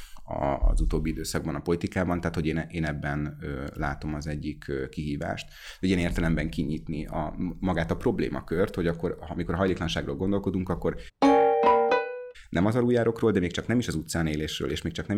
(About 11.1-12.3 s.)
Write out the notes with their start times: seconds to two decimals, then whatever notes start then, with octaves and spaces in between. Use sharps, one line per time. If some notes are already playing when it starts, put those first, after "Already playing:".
11.22 C#4 A#4 D5 G5
11.63 A#3 B5
11.91 B4